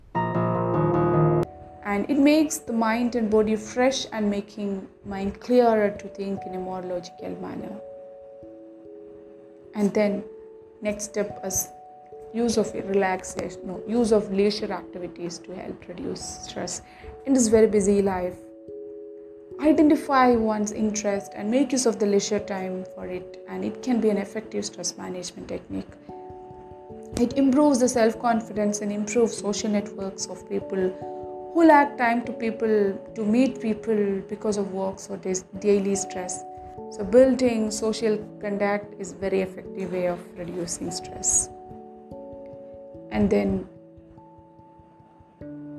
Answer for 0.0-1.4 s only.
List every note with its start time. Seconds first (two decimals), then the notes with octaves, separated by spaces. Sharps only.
0.15 A#1 A#5
0.34 A#1
0.55 A#2
0.74 D#2
0.94 D#2
1.13 D#3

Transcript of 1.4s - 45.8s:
and it makes the mind and body fresh and making mind clearer to think in a more logical manner. And then next step is use of relaxation no, use of leisure activities to help reduce stress. In this very busy life identify one's interest and make use of the leisure time for it and it can be an effective stress management technique. It improves the self confidence and improves social networks of people who lack time to people to meet people because of works or daily stress. So building social contact is very effective way of reducing stress. And then